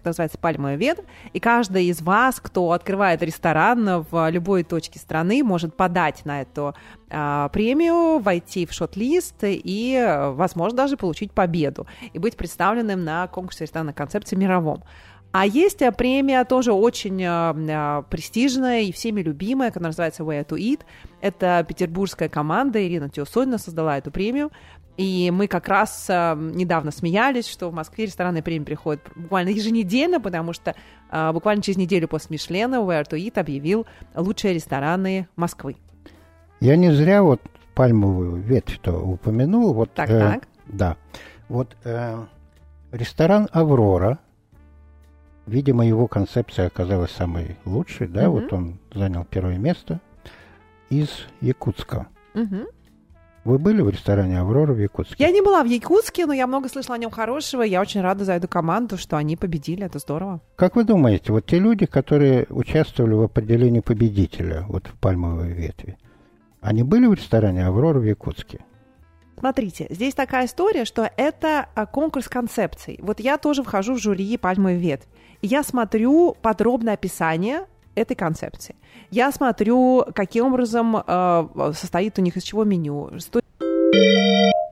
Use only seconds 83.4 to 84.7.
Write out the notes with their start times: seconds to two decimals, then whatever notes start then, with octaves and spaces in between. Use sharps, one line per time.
83.61 E4 G4 C5
83.93 G3 A4 A#4 C#5
84.16 D#5 F5